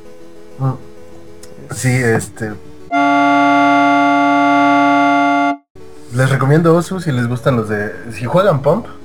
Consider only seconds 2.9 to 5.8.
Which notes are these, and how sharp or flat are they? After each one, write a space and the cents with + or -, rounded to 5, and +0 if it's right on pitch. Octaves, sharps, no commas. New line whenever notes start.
D4 -45 F5 +0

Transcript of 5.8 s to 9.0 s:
Les recomiendo Osu si les gustan los de. Si juegan Pump,